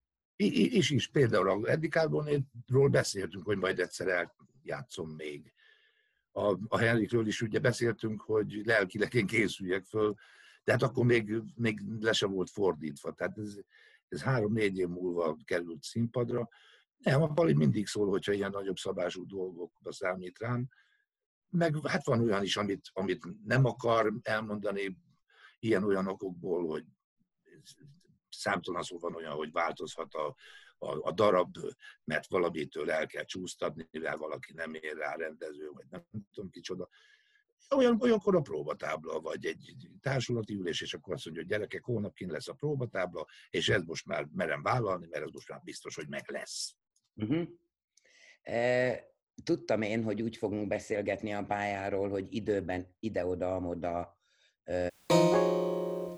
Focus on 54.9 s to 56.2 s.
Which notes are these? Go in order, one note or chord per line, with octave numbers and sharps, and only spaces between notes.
E3 F3 D#4
F#4 G#4 C#5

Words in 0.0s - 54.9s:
I, is is. Például a Eddie Carbonate-ról beszéltünk, hogy majd egyszer eljátszom még. A, a Henrikről is ugye beszéltünk, hogy lelkileg én készüljek föl, de hát akkor még, még le sem volt fordítva. Tehát ez, ez három-négy év múlva került színpadra. Nem, a Pali mindig szól, hogyha ilyen nagyobb szabású dolgokba számít rám. Meg hát van olyan is, amit, amit nem akar elmondani ilyen-olyan okokból, hogy számtalan szó van olyan, hogy változhat a, a, a darab, mert valamitől el kell csúsztatni, mivel valaki nem ér rá rendező, vagy nem tudom kicsoda. Olyan, olyankor a próbatábla, vagy egy társulati ülés, és akkor azt mondja, hogy gyerekek, holnap kint lesz a próbatábla, és ez most már merem vállalni, mert ez most már biztos, hogy meg lesz. Uh-huh. Tudtam én, hogy úgy fogunk beszélgetni a pályáról, hogy időben ide-oda-amoda